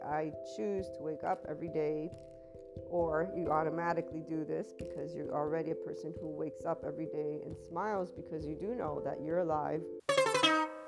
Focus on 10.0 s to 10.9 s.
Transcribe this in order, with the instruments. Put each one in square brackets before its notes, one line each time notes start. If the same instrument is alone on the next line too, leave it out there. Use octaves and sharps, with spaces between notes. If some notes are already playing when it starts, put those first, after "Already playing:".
[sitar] C#5
C5
A4
B4
D#4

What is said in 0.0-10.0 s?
I choose to wake up every day or you automatically do this because you're already a person who wakes up every day and smiles because you do know that you're alive